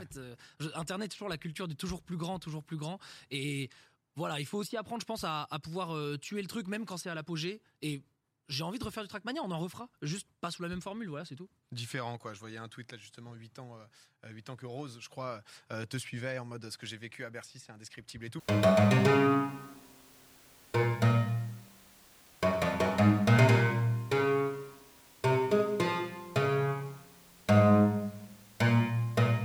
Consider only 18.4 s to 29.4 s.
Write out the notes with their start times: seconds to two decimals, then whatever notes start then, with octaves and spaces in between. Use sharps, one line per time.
18.49 G#2
18.63 F#2
18.77 G#2
18.91 C3
19.05 C#3
20.74 A#2
21.02 A#2
22.43 F#2
22.62 F2
22.80 F#2
22.98 G#2
23.27 A#2
23.39 C3
23.49 A#2
24.11 C#3
25.24 C3
25.51 G#3
25.80 F3
26.36 C#3
27.49 G#2
28.60 A#2
29.17 A#2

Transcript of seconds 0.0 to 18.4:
fait, euh, Internet, toujours la culture du toujours plus grand, toujours plus grand. Et voilà, il faut aussi apprendre, je pense, à, à pouvoir euh, tuer le truc, même quand c'est à l'apogée. Et j'ai envie de refaire du Trackmania, on en refera. Juste pas sous la même formule, voilà, c'est tout. Différent, quoi. Je voyais un tweet là, justement, 8 ans, euh, 8 ans que Rose, je crois, euh, te suivait en mode ce que j'ai vécu à Bercy, c'est indescriptible et tout.